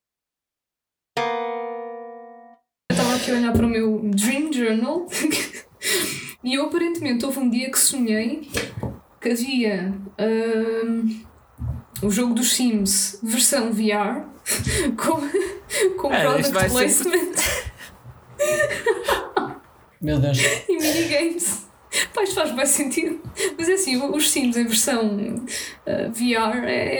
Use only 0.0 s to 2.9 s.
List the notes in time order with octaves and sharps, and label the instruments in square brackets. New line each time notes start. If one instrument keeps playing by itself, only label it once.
[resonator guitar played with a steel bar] A#3 B3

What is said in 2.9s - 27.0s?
estava aqui a olhar para o meu Dream Journal e eu aparentemente houve um dia que sonhei que havia hum, o jogo dos Sims versão VR com, com É, product vai ser- placement Meu Deus. e minigames. Pá, isto faz bem sentido. Mas é assim, os Sims em versão uh, VR é,